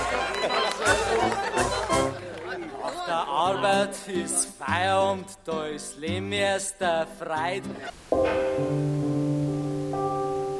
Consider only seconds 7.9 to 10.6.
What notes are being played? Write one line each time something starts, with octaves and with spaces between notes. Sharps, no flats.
G4 C5
D3
D3
G4
G4